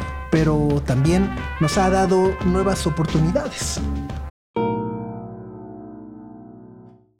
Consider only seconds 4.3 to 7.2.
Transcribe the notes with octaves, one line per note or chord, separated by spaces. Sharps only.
B1 A2 A#4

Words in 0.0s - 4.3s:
pero también nos ha dado nuevas oportunidades.